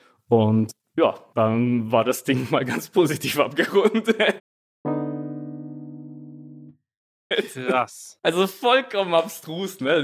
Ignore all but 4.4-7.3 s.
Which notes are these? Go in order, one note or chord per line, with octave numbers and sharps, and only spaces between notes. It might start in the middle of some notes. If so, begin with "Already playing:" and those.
D3 B3 D4 D#4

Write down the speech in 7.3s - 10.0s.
Krass. Also vollkommen abstrus, ne?